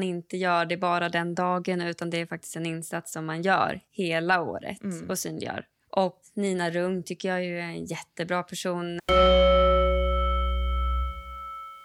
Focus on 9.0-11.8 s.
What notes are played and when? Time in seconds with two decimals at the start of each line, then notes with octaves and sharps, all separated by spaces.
9.09 B1 F#3 E6 C#7 G7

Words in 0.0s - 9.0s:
inte gör det bara den dagen utan det är faktiskt en insats som man gör hela året och synliggör. Och Nina Rung tycker jag är en jättebra person